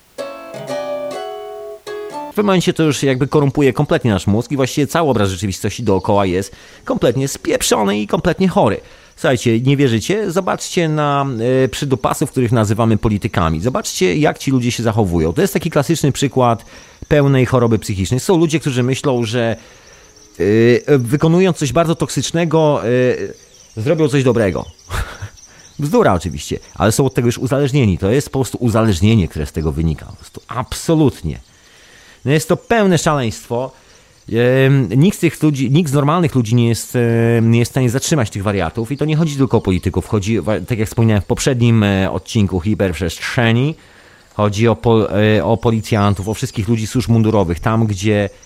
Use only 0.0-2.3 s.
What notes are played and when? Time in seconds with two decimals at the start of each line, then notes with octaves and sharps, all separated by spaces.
0.18 A#3 C#4 E4 A4 C5 C#5
0.54 D#3 F3 G#3
0.67 E2 C3 F#4 D5 D#5 G#5
1.11 F#4 G#4 D5 E5 F#5
1.86 E4 F#4 G#4
2.10 F3 C#4 D4 A5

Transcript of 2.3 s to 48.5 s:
W momencie to już jakby korumpuje kompletnie nasz mózg i właściwie cały obraz rzeczywistości dookoła jest kompletnie spieprzony i kompletnie chory. Słuchajcie, nie wierzycie? Zobaczcie na y, przydupasów, których nazywamy politykami. Zobaczcie, jak ci ludzie się zachowują. To jest taki klasyczny przykład pełnej choroby psychicznej. Są ludzie, którzy myślą, że y, wykonując coś bardzo toksycznego, y, zrobią coś dobrego. Bzdura oczywiście, ale są od tego już uzależnieni. To jest po prostu uzależnienie, które z tego wynika. Po prostu absolutnie. No jest to pełne szaleństwo. Nikt z tych ludzi, nikt z normalnych ludzi nie jest, nie jest w stanie zatrzymać tych wariatów. I to nie chodzi tylko o polityków, chodzi, tak jak wspomniałem w poprzednim e, odcinku hiperprzestrzeni, chodzi o, pol, e, o policjantów, o wszystkich ludzi służb mundurowych, tam gdzie